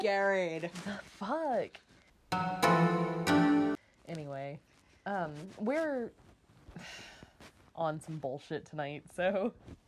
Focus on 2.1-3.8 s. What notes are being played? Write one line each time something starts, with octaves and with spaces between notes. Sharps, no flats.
F#3
E3 F3 F#4 A4
A3 D4 G4